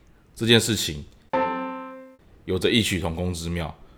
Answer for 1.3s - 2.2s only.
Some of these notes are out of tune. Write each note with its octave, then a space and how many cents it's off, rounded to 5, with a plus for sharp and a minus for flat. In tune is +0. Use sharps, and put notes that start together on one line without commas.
C4 +0 A5 +20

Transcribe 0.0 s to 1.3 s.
这件事情